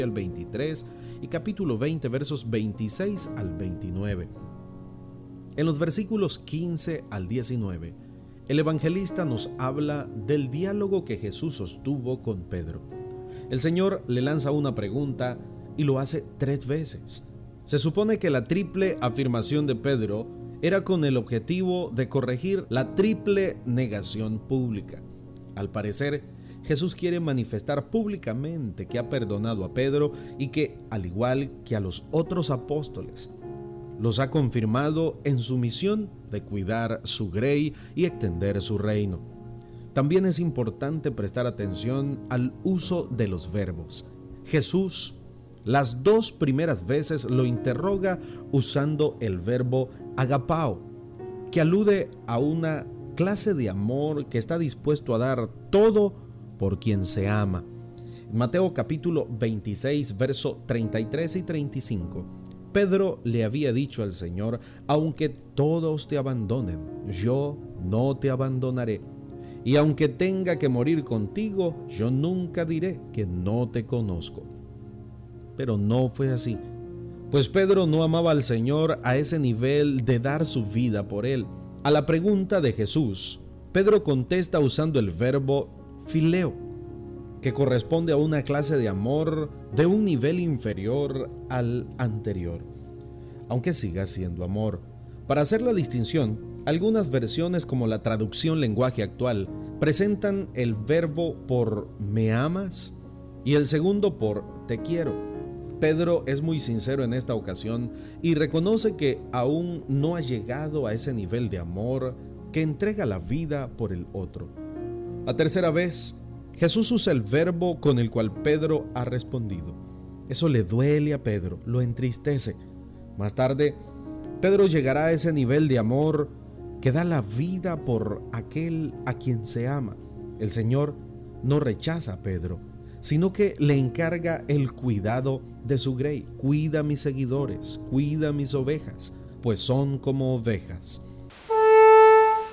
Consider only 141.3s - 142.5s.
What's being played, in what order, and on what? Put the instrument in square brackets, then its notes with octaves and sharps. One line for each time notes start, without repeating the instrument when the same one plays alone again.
[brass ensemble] A4